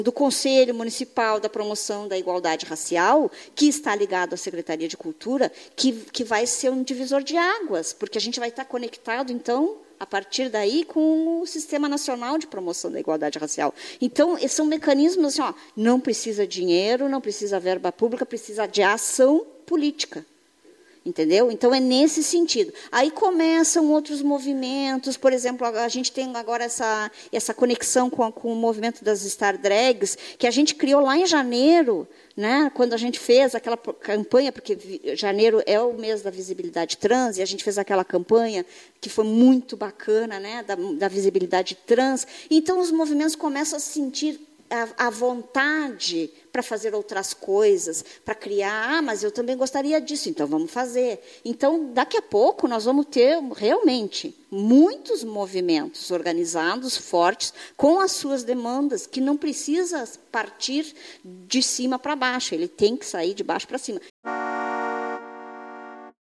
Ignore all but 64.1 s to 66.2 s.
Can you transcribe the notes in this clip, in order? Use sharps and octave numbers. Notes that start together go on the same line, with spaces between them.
A#3 D4 F#4 A#4
A#3 D4 F#4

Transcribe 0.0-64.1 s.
do Conselho Municipal da Promoção da Igualdade Racial, que está ligado à Secretaria de Cultura, que, que vai ser um divisor de águas, porque a gente vai estar conectado, então, a partir daí com o Sistema Nacional de Promoção da Igualdade Racial. Então, esses são mecanismos assim, ó, não precisa dinheiro, não precisa verba pública, precisa de ação política. Entendeu? Então é nesse sentido. Aí começam outros movimentos, por exemplo, a gente tem agora essa, essa conexão com, a, com o movimento das Star Drags, que a gente criou lá em janeiro, né, quando a gente fez aquela campanha, porque janeiro é o mês da visibilidade trans, e a gente fez aquela campanha que foi muito bacana, né, da, da visibilidade trans. Então os movimentos começam a sentir a, a vontade para fazer outras coisas, para criar, ah, mas eu também gostaria disso, então vamos fazer. Então, daqui a pouco, nós vamos ter realmente muitos movimentos organizados, fortes, com as suas demandas, que não precisa partir de cima para baixo, ele tem que sair de baixo para cima.